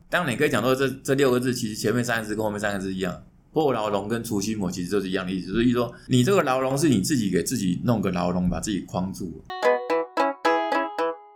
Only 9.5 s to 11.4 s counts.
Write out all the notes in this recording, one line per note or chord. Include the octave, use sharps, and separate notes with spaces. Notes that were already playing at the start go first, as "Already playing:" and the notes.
Already playing: F#4
G#3 B3
E3
C#4 E4
E3 E4 G#4
C#4 E4
E3